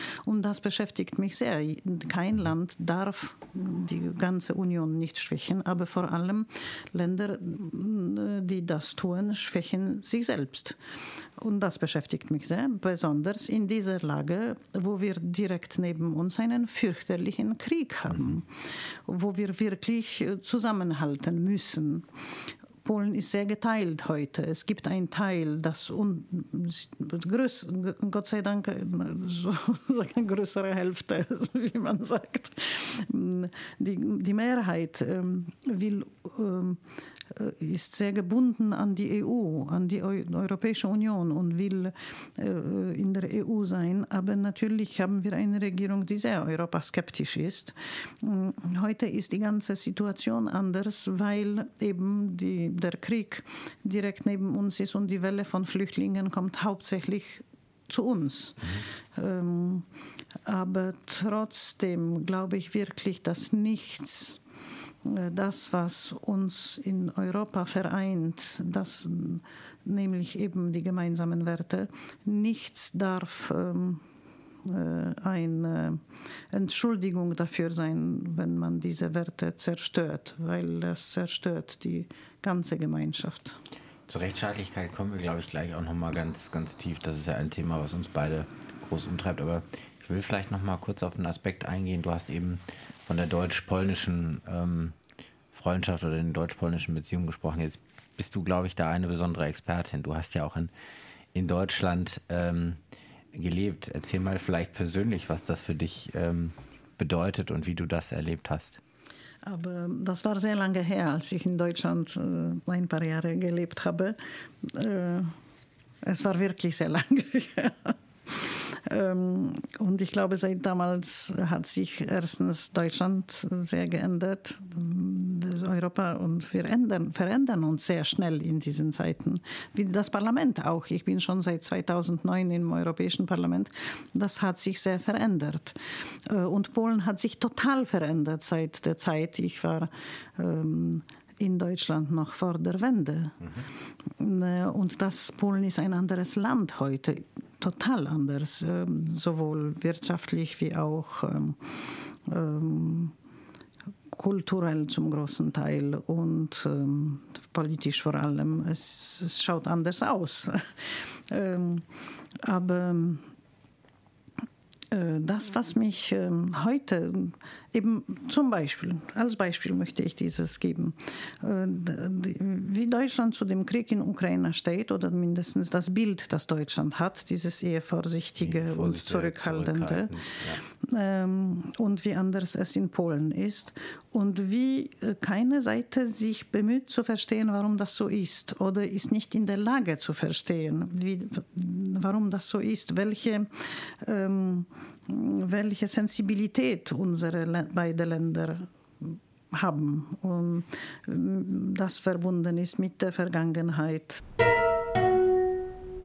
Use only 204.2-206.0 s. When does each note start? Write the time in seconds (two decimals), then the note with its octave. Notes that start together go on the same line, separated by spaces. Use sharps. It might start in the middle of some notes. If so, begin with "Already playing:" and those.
204.39 A#4 E5
204.95 F#4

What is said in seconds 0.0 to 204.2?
Und das beschäftigt mich sehr. Kein Land darf die ganze Union nicht schwächen, aber vor allem Länder, die das tun, schwächen sich selbst. Und das beschäftigt mich sehr, besonders in dieser Lage, wo wir direkt neben uns einen fürchterlichen Krieg haben, wo wir wirklich zusammenhalten müssen. Polen ist sehr geteilt heute. Es gibt einen Teil, das un, größ, Gott sei Dank so, eine größere Hälfte, wie man sagt. Die, die Mehrheit ähm, will ähm, äh, ist sehr gebunden an die EU, an die Europäische Union und will äh, in der EU sein. Aber natürlich haben wir eine Regierung, die sehr europaskeptisch ist. Mm, heute ist die ganze Situation anders, weil eben die, der Krieg direkt neben uns ist und die Welle von Flüchtlingen kommt hauptsächlich zu uns. Mhm. Ähm, aber trotzdem glaube ich wirklich, dass nichts äh, das, was uns in Europa vereint, das, nämlich eben die gemeinsamen Werte, nichts darf ähm, äh, eine Entschuldigung dafür sein, wenn man diese Werte zerstört, weil das zerstört die ganze Gemeinschaft. Zur Rechtsstaatlichkeit kommen wir, glaube ich, gleich auch nochmal ganz, ganz tief. Das ist ja ein Thema, was uns beide groß umtreibt. Aber ich will vielleicht nochmal kurz auf einen Aspekt eingehen. Du hast eben von der deutsch-polnischen ähm, Freundschaft oder den deutsch-polnischen Beziehungen gesprochen. Jetzt bist du, glaube ich, da eine besondere Expertin. Du hast ja auch in, in Deutschland ähm, gelebt. Erzähl mal vielleicht persönlich, was das für dich ähm, bedeutet und wie du das erlebt hast. Aber das war sehr lange her, als ich in Deutschland äh, ein paar Jahre gelebt habe. Äh, es war wirklich sehr lange her. Ähm, und ich glaube, seit damals hat sich erstens Deutschland sehr geändert, Europa, und wir ändern, verändern uns sehr schnell in diesen Zeiten. Wie das Parlament auch. Ich bin schon seit 2009 im Europäischen Parlament. Das hat sich sehr verändert. Äh, und Polen hat sich total verändert seit der Zeit. Ich war ähm, in Deutschland noch vor der Wende. Mhm. Und das Polen ist ein anderes Land heute total anders, ähm, sowohl wirtschaftlich wie auch ähm, ähm, kulturell zum großen Teil und ähm, politisch vor allem. Es, es, schaut anders aus. ähm, aber das, was mich ähm, heute eben zum Beispiel, als Beispiel möchte ich dieses geben, äh, wie Deutschland zu dem Krieg in Ukraine steht oder mindestens das Bild, das Deutschland hat, dieses eher vorsichtige und zurückhaltende ja. Ähm, und wie anders es in Polen ist und wie äh, keine Seite sich bemüht zu verstehen, warum das so ist oder ist nicht in der Lage zu verstehen, wie, warum das so ist, welche ähm, welche Sensibilität unsere beiden Länder haben und das verbunden ist mit der Vergangenheit.